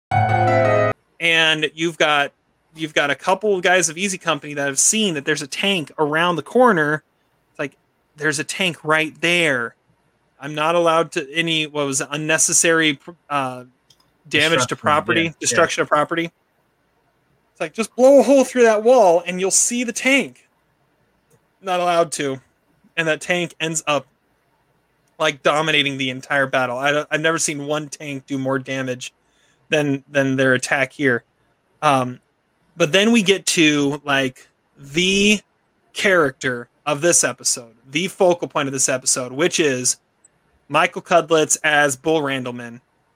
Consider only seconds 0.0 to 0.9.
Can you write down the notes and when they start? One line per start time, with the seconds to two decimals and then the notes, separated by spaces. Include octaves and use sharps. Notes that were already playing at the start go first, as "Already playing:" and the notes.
0.11 A2 F#5
0.29 F3 F#5
0.47 C4 E5
0.65 G#3 D#5